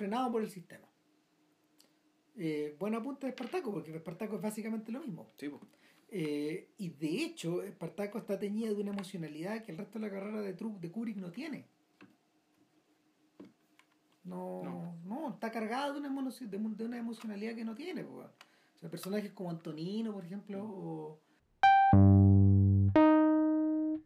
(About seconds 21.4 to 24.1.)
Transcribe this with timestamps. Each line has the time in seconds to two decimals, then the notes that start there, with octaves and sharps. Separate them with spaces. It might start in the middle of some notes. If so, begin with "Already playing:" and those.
21.63 G5
21.93 G2
22.96 D#4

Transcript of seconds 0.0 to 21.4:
frenado por el sistema. Eh, buen apunte de Espartaco, porque Espartaco es básicamente lo mismo. Sí, pues. Eh, y de hecho, Espartaco está teñida de una emocionalidad que el resto de la carrera de, Tru- de Kubrick no tiene. No, no, No. está cargada de una, de, de una emocionalidad que no tiene. O sea, personajes como Antonino, por ejemplo, o-